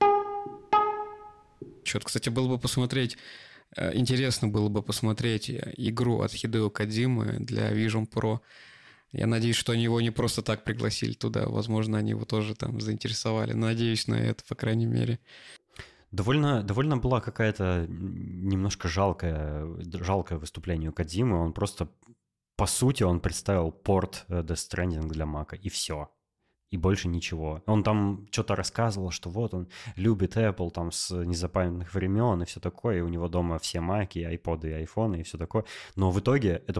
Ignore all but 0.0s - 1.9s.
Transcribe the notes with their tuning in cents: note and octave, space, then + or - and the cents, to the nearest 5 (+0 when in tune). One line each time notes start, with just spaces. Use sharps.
G#4 -35
G#4 +15